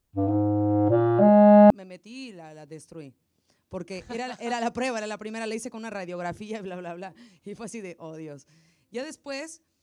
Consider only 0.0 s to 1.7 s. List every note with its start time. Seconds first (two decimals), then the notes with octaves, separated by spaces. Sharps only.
0.16 G2
0.28 G#2
0.89 A#2
1.20 G#3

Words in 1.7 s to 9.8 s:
Me metí y la, la destruí. Porque era, era la prueba, era la primera, la hice con una radiografía y bla, bla, bla. Y fue así de, oh Dios. Ya después